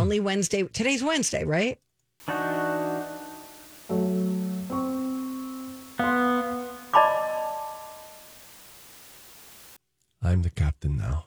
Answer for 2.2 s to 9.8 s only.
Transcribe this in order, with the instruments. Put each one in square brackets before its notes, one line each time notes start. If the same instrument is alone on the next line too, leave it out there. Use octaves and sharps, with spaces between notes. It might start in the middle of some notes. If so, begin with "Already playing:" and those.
[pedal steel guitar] E3 D4 D#4 F#4
[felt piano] F#3 A3
C4 C#6
[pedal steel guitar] B3 [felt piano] F5 C6
[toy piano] D5 D#5 A5 B5 C6 D6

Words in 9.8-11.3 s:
I'm the captain now.